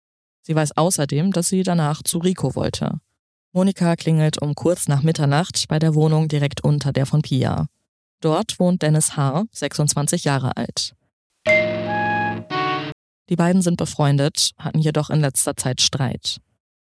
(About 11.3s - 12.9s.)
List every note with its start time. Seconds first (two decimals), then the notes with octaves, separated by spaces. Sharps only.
11.47 A2 F3 D#5 C7
11.88 G#5
12.52 D3 D#4 F#4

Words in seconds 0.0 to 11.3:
Sie weiß außerdem, dass sie danach zu Rico wollte. Monika klingelt um kurz nach Mitternacht bei der Wohnung direkt unter der von Pia. Dort wohnt Dennis H., 26 Jahre alt.